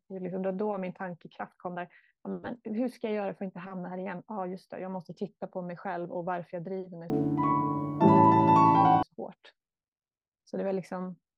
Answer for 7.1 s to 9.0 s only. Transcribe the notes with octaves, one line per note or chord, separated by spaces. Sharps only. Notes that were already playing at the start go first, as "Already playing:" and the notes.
Already playing: F#2 D3 A3 E4 F#5
B5
C#6
A2 E3 G3 C#4 E4 A5
B5
A5
B5
A5
B5
A5
C#6
B5
G5
F#5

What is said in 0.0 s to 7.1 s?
Det liksom, då, då min tankekraft kom där. Men hur ska jag göra för att inte hamna här igen? Ja, ah, just det, jag måste titta på mig själv och varför jag driver mig